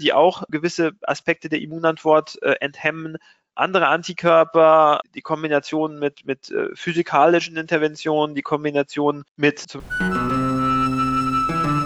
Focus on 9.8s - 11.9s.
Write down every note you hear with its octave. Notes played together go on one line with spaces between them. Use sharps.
F#6
F#2
B2 E6
C3 E6
E3
D3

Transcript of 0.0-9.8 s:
die auch gewisse Aspekte der Immunantwort äh, enthemmen, andere Antikörper, die Kombination mit, mit äh, physikalischen Interventionen, die Kombination mit zum